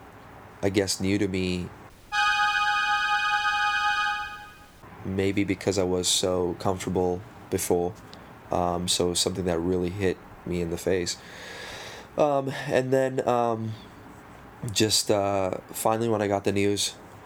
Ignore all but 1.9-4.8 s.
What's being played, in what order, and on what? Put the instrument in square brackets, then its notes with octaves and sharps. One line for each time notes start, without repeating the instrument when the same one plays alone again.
[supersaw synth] G#5 D#6 F#6 G6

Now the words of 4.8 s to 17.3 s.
maybe because i was so comfortable before um, so something that really hit me in the face um, and then um, just uh, finally when i got the news